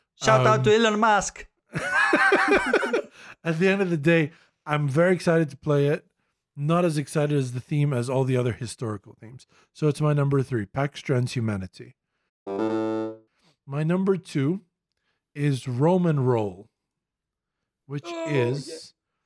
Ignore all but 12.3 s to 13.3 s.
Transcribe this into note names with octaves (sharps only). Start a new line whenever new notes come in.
G2
A2
A2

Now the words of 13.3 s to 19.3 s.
My number two is Rome & Roll, which Oh, is